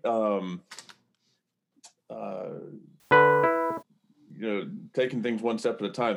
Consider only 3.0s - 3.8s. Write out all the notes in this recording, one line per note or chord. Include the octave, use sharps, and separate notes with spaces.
D3 B4
E4